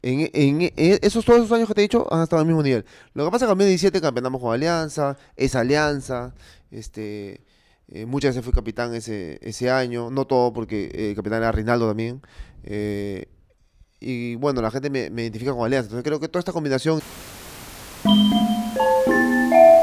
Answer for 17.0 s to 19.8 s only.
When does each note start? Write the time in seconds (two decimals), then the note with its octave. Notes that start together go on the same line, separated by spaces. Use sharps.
18.05 G#3 B5 G7
18.32 A3
18.76 C5 A5
19.07 B3 E4 A6
19.52 E5 F#5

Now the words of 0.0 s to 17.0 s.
En, esos todos esos años que te he dicho han estado al mismo nivel. Lo que pasa es que en 2017 campeonamos con Alianza, esa Alianza, este, eh, muchas veces fui capitán ese, ese año, no todo porque eh, el capitán era Rinaldo también. eh, y bueno, la gente me, me identifica con Alianza. Entonces creo que toda esta combinación